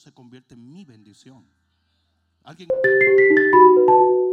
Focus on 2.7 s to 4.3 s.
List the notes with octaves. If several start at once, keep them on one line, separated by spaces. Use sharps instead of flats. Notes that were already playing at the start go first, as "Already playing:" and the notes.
Already playing: C5
G4 A6
C7
G4
B6
D#4
A6
F#4 B5
B4
A5
F#4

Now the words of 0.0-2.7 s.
se convierte en mi bendición. ¿Alguien